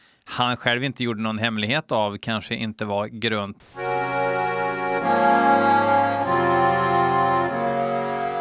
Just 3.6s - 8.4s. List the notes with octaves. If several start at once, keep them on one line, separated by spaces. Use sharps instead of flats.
C3 F#3 C#4 F#4 A#4
G#2 F3 A#3 C#4
F2 C3 F#3 C4 F4
C#3 F#3 A#3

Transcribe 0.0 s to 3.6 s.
han själv inte gjorde någon hemlighet av, kanske inte var grönt